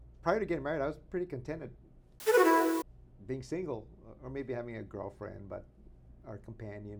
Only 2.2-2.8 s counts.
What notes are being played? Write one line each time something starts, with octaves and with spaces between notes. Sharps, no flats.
A4
B4
F#4
E4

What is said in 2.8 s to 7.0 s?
being single, or maybe having a girlfriend, but or companion.